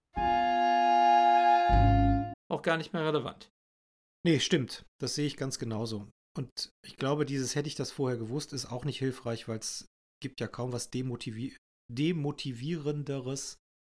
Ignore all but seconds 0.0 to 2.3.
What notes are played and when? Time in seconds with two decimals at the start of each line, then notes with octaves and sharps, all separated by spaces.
0.17 B3 F4 G#5
1.69 G#1 C#4